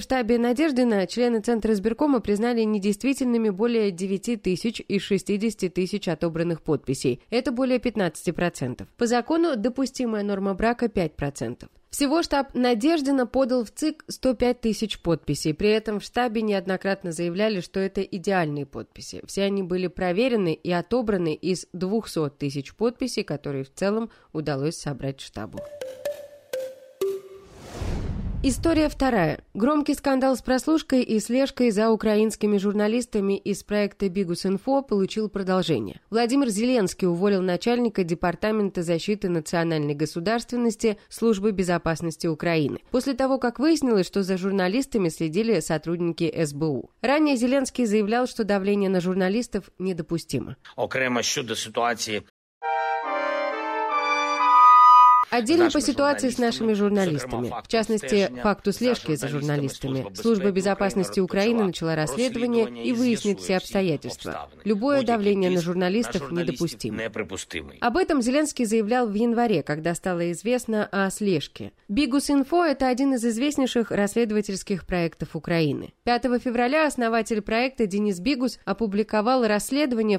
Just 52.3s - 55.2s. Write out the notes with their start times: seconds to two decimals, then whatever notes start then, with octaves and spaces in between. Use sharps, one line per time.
52.63 A#4 E5 G5
53.04 C#4 D#4 G4 D5 F5 C6
53.52 D#4 A4
53.90 D4 B4 G#5 D6
54.39 B5 D#6